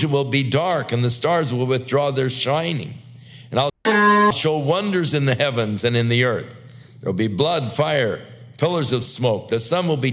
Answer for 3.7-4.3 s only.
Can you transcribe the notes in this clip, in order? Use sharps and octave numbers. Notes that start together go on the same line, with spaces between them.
A3
G#3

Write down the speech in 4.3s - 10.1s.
show wonders in the heavens and in the earth. There'll be blood, fire, pillars of smoke. The sun will be